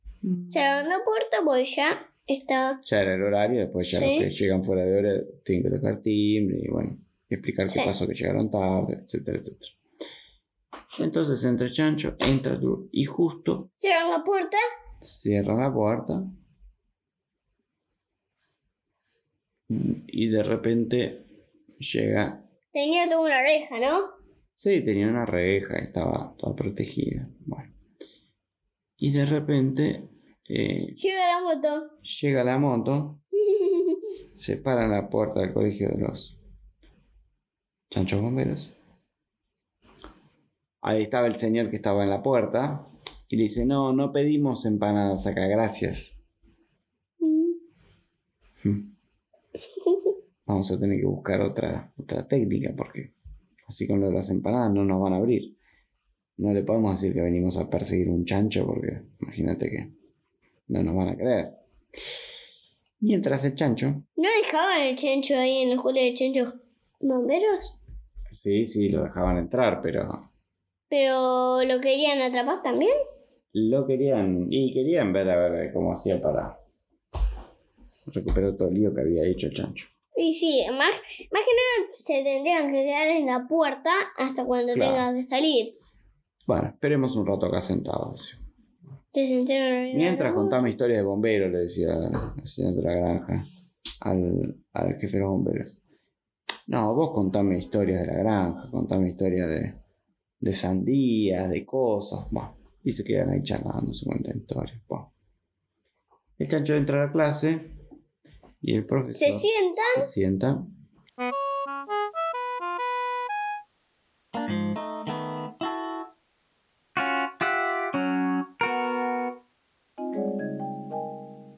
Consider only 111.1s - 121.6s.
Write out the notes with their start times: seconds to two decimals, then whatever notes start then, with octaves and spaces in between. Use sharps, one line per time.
111.19 B3
111.32 C#5
111.67 C#4
111.89 G#4
112.15 E5
112.34 B4
112.61 F4
112.79 B4
113.29 G#5
114.35 A#3 D4
114.48 G#2 F3
114.76 A3 D#4
115.07 D#3 A3 B3
115.61 E4 F#4 A4
116.97 C#4 F4 F#4
117.41 F4 G4 E5 F#5
117.94 F#3 C#4
118.61 B3 F#4 A#4
119.98 C4 D#4 F4 D#5 G#5
120.13 G3 G#3 G#4 C#5 D5 F#5
120.39 C#3 D#4 D#5 G#6
120.60 G5
120.90 A#4 D#5 G5 G#5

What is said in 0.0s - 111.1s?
Cerraron la puerta pues ya está. Ya era el horario, después ya Sí. los que llegan fuera de hora tienen que tocar timbre y bueno, explicar Sí. qué pasó que llegaron tarde, etcétera, etcétera. Entonces entra chancho, entra tú y justo Cerraron la puerta. cierran la puerta y de repente llega... Tenía toda una reja, ¿no? Sí, tenía una reja, estaba toda protegida. Bueno. Y de repente eh, Llega la moto. llega la moto, se para en la puerta del colegio de los chanchos bomberos. Ahí estaba el señor que estaba en la puerta y le dice, no, no pedimos empanadas acá, gracias. Vamos a tener que buscar otra, otra técnica porque así con lo de las empanadas no nos van a abrir. No le podemos decir que venimos a perseguir un chancho porque imagínate que no nos van a creer. Mientras el chancho, ¿No dejaban el chancho ahí en la escuela de chanchos bomberos? sí, sí, lo dejaban entrar, pero Pero lo querían atrapar también. lo querían y querían ver a ver cómo hacía para recuperar todo el lío que había hecho el chancho. Y sí, más, más que nada se tendrían que quedar en la puerta hasta cuando Claro. tengan que salir. Bueno, esperemos un rato acá sentados. Se sentaron en la Mientras contame historias de bomberos, le decía el señor de la granja al, al jefe de los bomberos. No, vos contame historias de la granja, contame historias de, de sandías, de cosas. Bueno, y se quedan ahí charlando, se cuentan historias. Bueno. El chancho entra a la clase y el profesor Se sientan. se sienta.